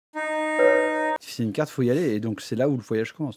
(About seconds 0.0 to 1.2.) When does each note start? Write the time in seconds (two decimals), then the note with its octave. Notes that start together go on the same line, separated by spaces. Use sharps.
0.15 D#4
0.59 B4 C#5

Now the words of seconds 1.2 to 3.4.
si c'est une carte, faut y aller. Et donc, c'est là où le voyage commence.